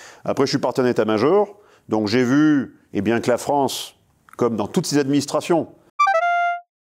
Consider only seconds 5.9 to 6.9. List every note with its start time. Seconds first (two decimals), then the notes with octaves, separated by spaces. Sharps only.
6.00 D6
6.07 G5
6.14 E5
6.21 F5